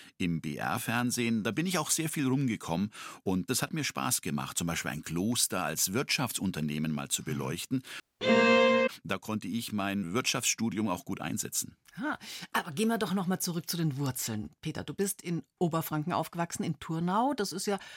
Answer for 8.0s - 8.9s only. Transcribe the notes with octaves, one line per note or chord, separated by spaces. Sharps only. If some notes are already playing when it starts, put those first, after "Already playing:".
A#3 C5